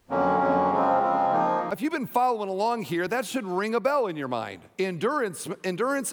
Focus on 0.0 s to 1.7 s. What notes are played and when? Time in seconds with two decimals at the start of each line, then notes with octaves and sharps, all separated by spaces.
0.09 F2 D3 F#3 A#3 C#4
0.40 F2 D3 F#3 A#3 C#4
0.70 C#3 F3 G#3 C4
1.02 C#3 F3 G#3 C4
1.32 F3 A#3 D#4